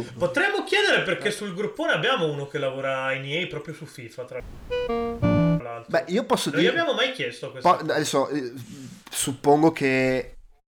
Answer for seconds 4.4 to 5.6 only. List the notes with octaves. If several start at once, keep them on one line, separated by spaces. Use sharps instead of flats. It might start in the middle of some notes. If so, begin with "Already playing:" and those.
B4
A#3
A2 F3 A#3 D4
E3